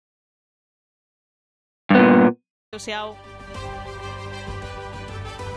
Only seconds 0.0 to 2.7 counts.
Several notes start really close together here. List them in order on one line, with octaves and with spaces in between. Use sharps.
G2 B3 A#2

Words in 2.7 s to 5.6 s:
Adéu-siau.